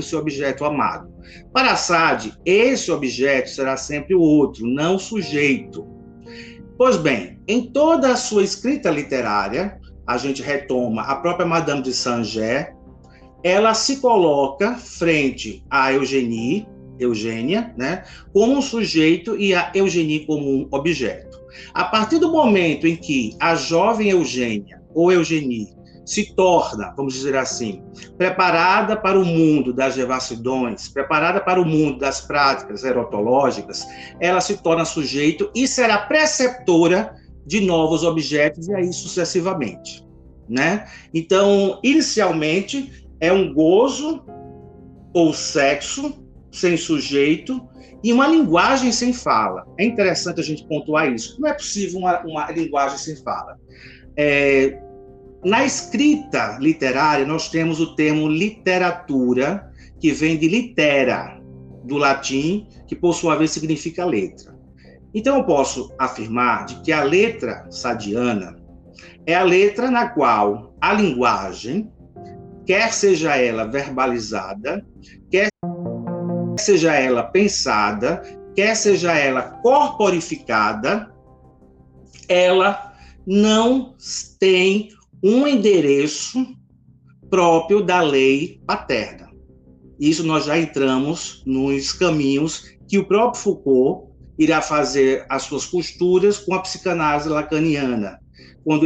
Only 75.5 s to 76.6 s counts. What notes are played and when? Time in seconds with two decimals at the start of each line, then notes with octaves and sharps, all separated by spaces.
75.63 F3
75.85 A#2
76.07 F3
76.29 F3